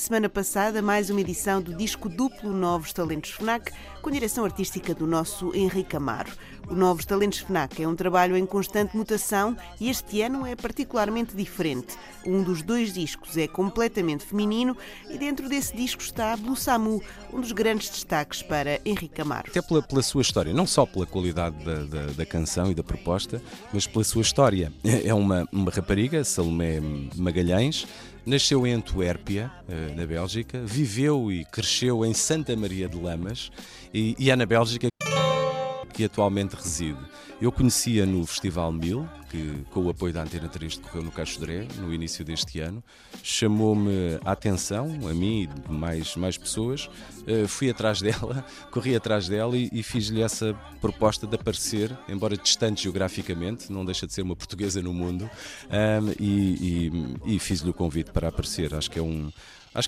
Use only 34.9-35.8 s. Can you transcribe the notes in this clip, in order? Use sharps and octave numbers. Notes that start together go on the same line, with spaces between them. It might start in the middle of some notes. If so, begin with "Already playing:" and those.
D5
A4
C#5
C4